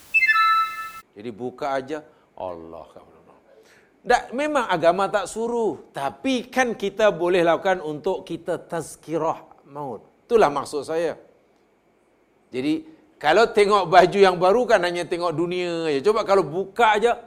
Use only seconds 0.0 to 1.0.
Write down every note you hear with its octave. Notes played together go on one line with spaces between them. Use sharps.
E7
C7
A6
E6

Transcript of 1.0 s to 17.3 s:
Jadi buka aja Allah Tak, memang agama tak suruh. Tapi kan kita boleh lakukan untuk kita tazkirah maut. Itulah maksud saya. Jadi kalau tengok baju yang baru kan hanya tengok dunia aja. Coba kalau buka aja,